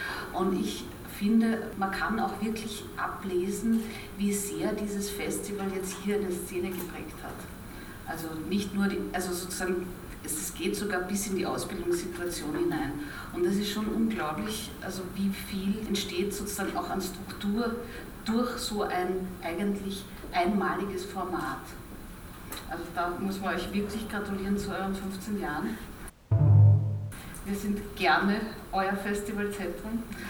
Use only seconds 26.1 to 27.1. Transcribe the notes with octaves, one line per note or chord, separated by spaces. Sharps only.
A2
D3
G#2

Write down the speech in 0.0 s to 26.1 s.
Und ich finde, man kann auch wirklich ablesen, wie sehr dieses Festival jetzt hier eine Szene geprägt hat. Also nicht nur, die, also sozusagen, es geht sogar bis in die Ausbildungssituation hinein. Und das ist schon unglaublich, also wie viel entsteht sozusagen auch an Struktur durch so ein eigentlich einmaliges Format. Also da muss man euch wirklich gratulieren zu euren 15 Jahren.